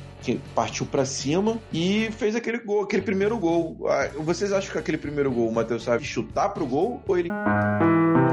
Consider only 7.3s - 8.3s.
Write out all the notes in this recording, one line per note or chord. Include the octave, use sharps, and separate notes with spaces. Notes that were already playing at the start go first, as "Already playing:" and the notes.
Already playing: G#3
G#2
E3
C3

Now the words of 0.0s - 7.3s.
que partiu pra cima e fez aquele gol, aquele primeiro gol. Ah, Vocês acham que aquele primeiro gol o Matheus sabe chutar pro gol ou ele